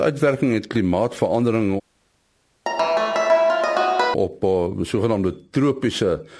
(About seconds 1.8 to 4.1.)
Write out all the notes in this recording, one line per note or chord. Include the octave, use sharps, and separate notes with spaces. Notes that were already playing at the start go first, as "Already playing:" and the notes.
A#5
E3
A3
E5
E4
F4
D#5
F#4
B4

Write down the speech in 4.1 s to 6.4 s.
op uh, sogenaamde tropiese